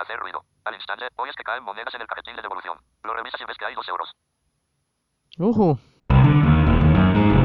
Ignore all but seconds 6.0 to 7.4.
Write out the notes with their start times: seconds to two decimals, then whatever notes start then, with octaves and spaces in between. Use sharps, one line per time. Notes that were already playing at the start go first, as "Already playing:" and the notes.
6.10 C2
6.24 D3
6.43 D#2
6.67 E1
6.81 D#2
6.95 F#2
7.15 G#2
7.30 F1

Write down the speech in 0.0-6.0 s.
hacer ruido. Al instante, oyes que caen monedas en el cajetín de devolución. Lo revisas y ves que hay dos euros. Ujú,